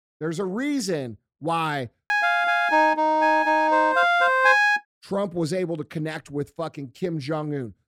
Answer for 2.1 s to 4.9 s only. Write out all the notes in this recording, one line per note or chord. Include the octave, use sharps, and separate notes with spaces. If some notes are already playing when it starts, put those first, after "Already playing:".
Already playing: G#5
F5
G#5
D#4
D#4
G#5
D#4
C5
F5
C5
G#5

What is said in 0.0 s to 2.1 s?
There's a reason why